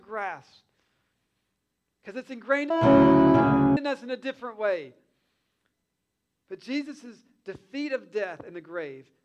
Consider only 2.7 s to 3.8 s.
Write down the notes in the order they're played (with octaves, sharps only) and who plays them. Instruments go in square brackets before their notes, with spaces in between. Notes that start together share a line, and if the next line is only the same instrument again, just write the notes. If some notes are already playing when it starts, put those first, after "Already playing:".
Already playing: [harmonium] E4
[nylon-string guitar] D2 C#3 F#3 C#4
D2 C#3 F#3 C#4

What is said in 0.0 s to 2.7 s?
grasp because it's ingrained